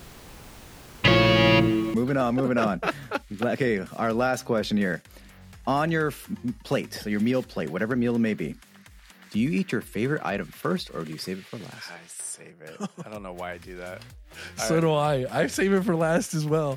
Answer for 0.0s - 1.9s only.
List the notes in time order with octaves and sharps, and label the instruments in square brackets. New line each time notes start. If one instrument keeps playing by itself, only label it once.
[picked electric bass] A#1 F3 [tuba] A2 [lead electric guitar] C#3 C#5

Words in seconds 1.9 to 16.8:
moving on, moving on. okay, our last question here. On your f- plate, so your meal plate, whatever meal it may be, do you eat your favorite item first or do you save it for last? I save it. I don't know why I do that. So do I. I save it for last as well.